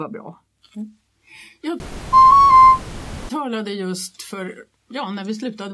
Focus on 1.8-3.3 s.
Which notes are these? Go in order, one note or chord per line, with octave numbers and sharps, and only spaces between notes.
C6
C#6
C6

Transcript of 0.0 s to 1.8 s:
vara bra. Mm. Jag